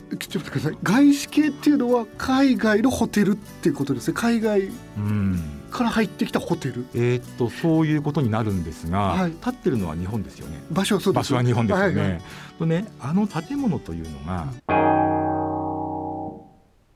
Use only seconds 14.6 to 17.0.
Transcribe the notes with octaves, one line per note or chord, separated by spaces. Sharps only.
F#2 D#3 G#4 G5 G#5